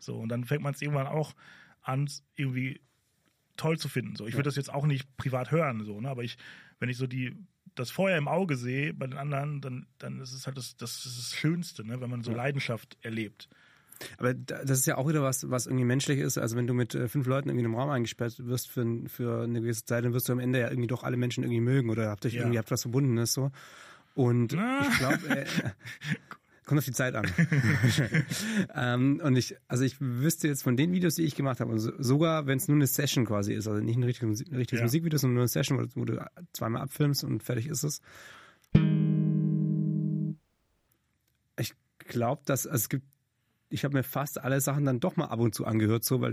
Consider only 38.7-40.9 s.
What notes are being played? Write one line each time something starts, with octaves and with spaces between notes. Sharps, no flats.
D#3 G3 G#3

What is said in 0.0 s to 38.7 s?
So und dann fängt man es irgendwann auch an, irgendwie toll zu finden. So, ich würde das jetzt auch nicht privat hören, so, ne? Aber ich, wenn ich so die das Feuer im Auge sehe bei den anderen, dann dann ist es halt das das, ist das Schönste, ne? Wenn man so Leidenschaft erlebt. Aber da- das ist ja auch wieder was, was irgendwie menschlich ist. Also wenn du mit äh, fünf Leuten irgendwie in einem Raum eingesperrt wirst für, für eine gewisse Zeit, dann wirst du am Ende ja irgendwie doch alle Menschen irgendwie mögen oder habt euch Ja. irgendwie habt was Verbundenes so. Und Na. ich glaube, äh, kommt auf die Zeit an. ähm, und ich, also ich wüsste jetzt von den Videos, die ich gemacht habe, also sogar wenn es nur eine Session quasi ist, also nicht ein richtiges, ein richtiges Ja. Musikvideo, sondern nur eine Session, wo, du- wo du zweimal abfilmst und fertig ist es.